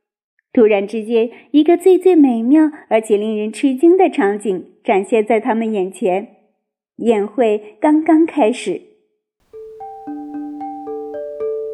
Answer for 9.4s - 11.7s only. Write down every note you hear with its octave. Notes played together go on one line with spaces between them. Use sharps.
A4
G5
D4
D4
G5
A4
D5
A4